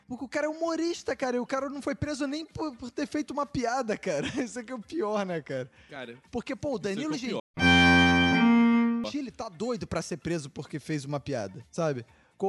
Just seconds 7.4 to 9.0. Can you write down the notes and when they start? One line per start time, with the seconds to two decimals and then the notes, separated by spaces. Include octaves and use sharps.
7.59 F2 G5
8.35 A#3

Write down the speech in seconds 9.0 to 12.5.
Gentili tá doido pra ser preso porque fez uma piada, sabe?